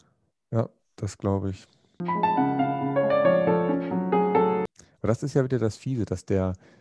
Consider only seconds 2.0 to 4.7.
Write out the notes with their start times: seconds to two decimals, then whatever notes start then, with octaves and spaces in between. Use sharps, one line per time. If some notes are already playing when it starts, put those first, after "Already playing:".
Already playing: F3
2.08 B5
2.15 G#3
2.23 A5
2.37 C#3 F#5
2.59 C#3 F5
2.81 C#3
2.96 C#5
3.03 G#3
3.10 D5
3.25 F3 C#5
3.47 F3 A4
3.69 C#4
3.91 F#3
4.12 F#3 G#4
4.35 F#3 A4